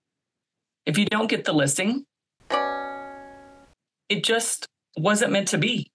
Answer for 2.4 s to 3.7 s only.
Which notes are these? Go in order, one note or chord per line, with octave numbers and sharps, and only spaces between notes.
B2 C#4 D5